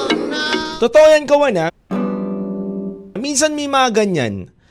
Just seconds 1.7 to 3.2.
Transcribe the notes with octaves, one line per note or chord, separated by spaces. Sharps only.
F#2 F3 G3 G#3 B3 D4